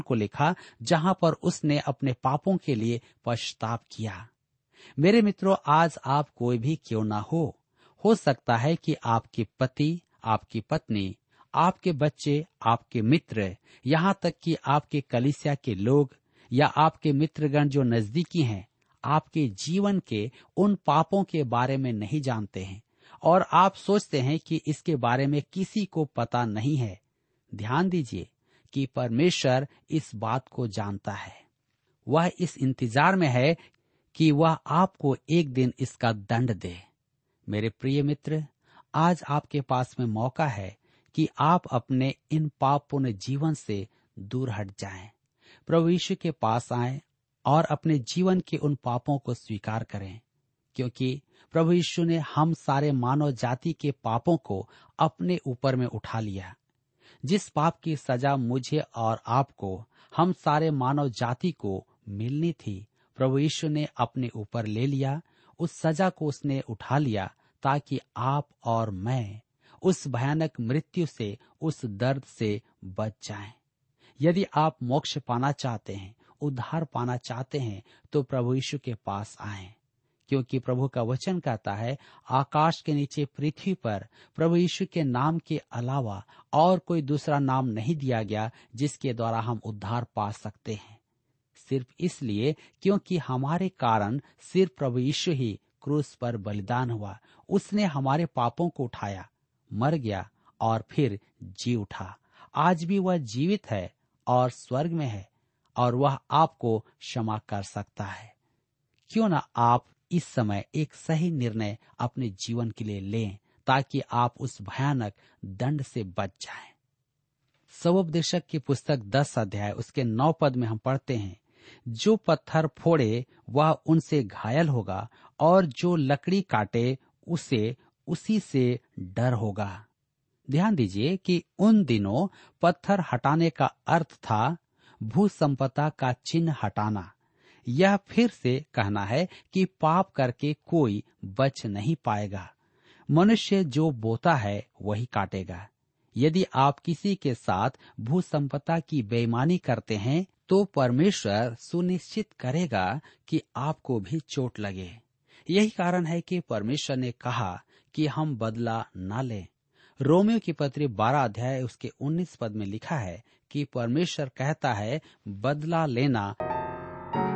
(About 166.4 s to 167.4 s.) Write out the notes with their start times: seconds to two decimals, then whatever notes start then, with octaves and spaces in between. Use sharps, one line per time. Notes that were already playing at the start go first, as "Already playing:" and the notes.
Already playing: F#1 F2 C3 F#3 D#5 F#5
166.50 A5
167.13 C#3 F#3 A3 A#5